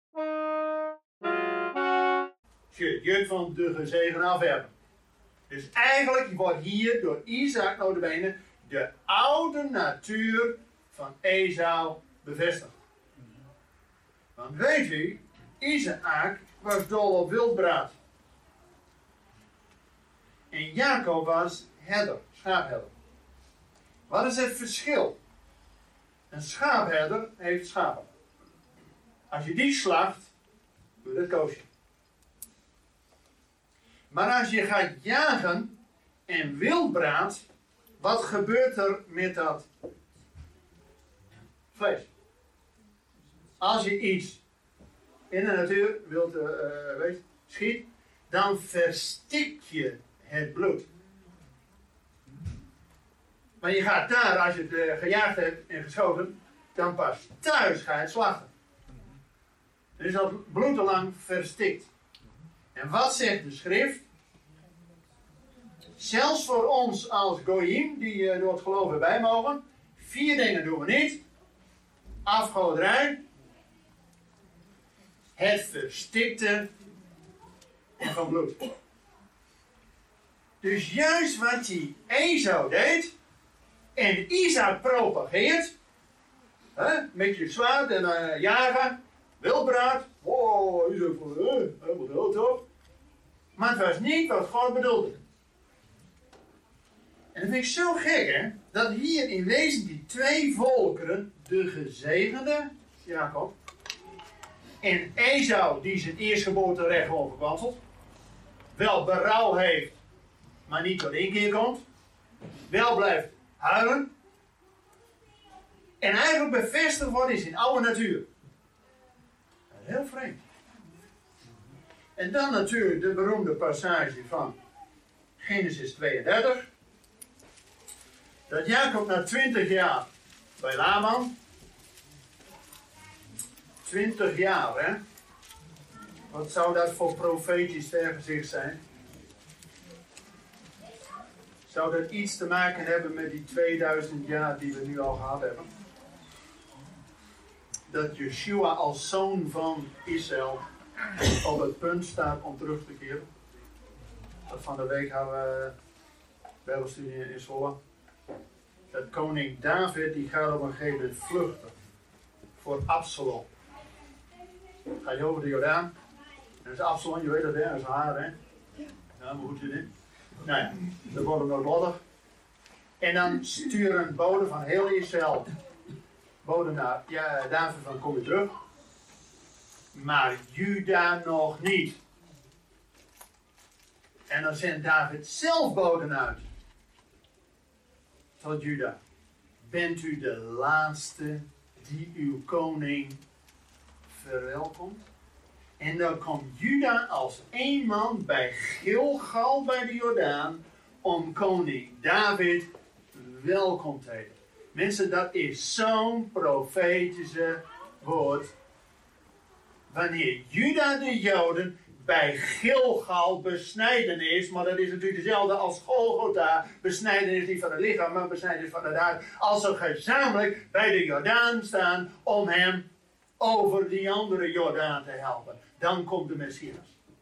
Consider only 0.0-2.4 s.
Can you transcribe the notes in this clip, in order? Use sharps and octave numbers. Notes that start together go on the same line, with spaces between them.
D#4
F#3 G#3 F4
C#4 F#4